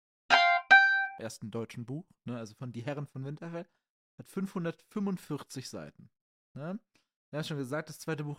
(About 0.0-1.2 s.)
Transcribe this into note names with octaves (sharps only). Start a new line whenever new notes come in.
F5 G5 G#5 C6
G5